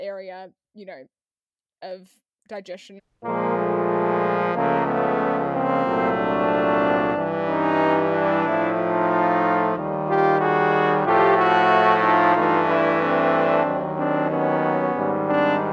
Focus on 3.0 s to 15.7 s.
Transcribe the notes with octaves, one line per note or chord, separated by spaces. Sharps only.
A#2 F3 G#3 A#3
A3
C#2 C#3 F3 A3 A#3
A3 B3
A#3 C4
C2 A#2 F#3 A3
C4 D4
G2 E3 G3
C#4 D#4
D4 E4
A2 F3 A3
D#4 F4
D#2 D#3 G3
F4 G4
F#4 G#4
A2 F3 A3 F4 G4
E4 F#4
D#4 F4
G2 E3 A3
D4 E4
C4 D4
D#2 D#3 F#3
C4 D4
B3 C#4
G#2 D#3 G3
C4 D4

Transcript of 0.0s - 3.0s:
area, you know, of digestion